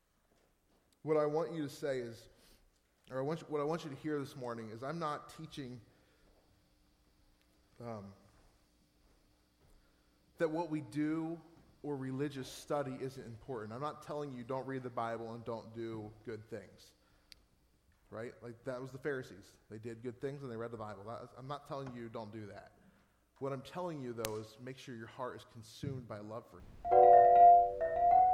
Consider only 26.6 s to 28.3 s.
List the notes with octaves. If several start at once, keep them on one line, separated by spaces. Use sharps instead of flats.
F5
F#4 B4 D5 F#5
F5
E5
F5
F5
E5
F5
F#5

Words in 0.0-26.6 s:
What I want you to say is, or I want you, what I want you to hear this morning is I'm not teaching um, that what we do or religious study isn't important. I'm not telling you don't read the Bible and don't do good things. Right? Like that was the Pharisees. They did good things and they read the Bible. I'm not telling you don't do that. What I'm telling you, though, is make sure your heart is consumed by love for